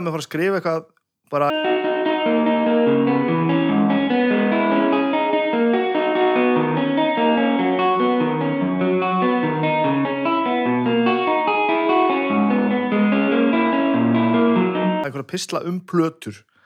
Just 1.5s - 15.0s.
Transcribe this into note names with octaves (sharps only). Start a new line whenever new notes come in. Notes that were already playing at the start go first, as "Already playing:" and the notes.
Already playing: D#4
F#4
D#4
D#4
A#3
D#4
A#3
C#3
B3
E3
C#4
G#2
C#4
B3
G#3
E4
C#4
G#4
D#4
D#4
A#3
F#4
D#4
F#4
B3
D#3
C#4
D#4
A#3
C#4
F#3
F#4
B3
D#3
C#4
F#2
F#3
F#4
B3
D#3
D#4
C#3
C#4
E4
B3
B2
A#3
F#4
D#4
G#4
E4
F#4
C#4
G#2
B3
B3
G#3
C#4
A#3
E4
C#4
A#2
E4
A#3
F#3
D#4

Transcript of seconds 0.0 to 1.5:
mig að fara að skrifa eitthvað bara